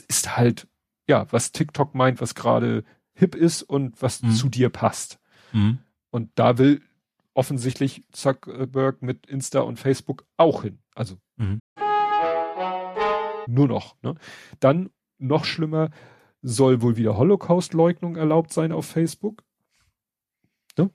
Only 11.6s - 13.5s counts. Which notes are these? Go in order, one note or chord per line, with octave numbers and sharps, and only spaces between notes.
G#4
E3
F#3
G#3 A4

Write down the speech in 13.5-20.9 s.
nur noch. Ne? Dann noch schlimmer, soll wohl wieder Holocaust-Leugnung erlaubt sein auf Facebook. Ne?